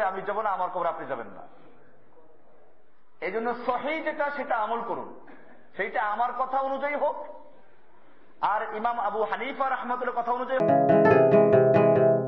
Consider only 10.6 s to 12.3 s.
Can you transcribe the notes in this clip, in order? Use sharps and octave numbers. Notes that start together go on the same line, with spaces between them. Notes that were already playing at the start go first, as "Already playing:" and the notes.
Already playing: E3 G#3
C#3
E3 G#3
A4
C3 G#4
E3 G#3
C3
E3 G#3
C3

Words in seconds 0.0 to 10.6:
আমি যাব না, আমার কবরে আপনি যাবেন না। এই জন্য সহি যেটা, সেটা আমল করুন। সেইটা আমার কথা অনুযায়ী হোক, আর ইমাম আবু হানিফা রহমতুল্লাহ কথা অনুযায়ী